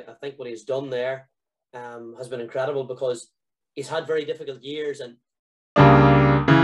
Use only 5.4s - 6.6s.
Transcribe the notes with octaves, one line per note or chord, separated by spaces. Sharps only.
C#2 C#3 G3 A#3 D4
C#3 E3